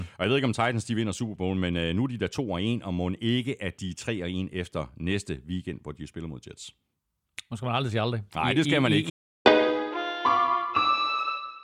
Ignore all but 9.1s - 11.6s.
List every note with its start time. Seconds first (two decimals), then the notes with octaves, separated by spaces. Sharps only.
9.46 D#4 G#4 B4
9.93 F4
10.25 B5 C#6 D6
10.75 D6 E6 E7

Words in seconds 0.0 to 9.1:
Og jeg ved ikke, om Titans de vinder Super Bowl, men øh, nu er de der 2 og 1, og må ikke, at de er 3 og 1 efter næste weekend, hvor de spiller mod Jets. Nu skal man aldrig sige aldrig. Nej, det skal man I, ikke.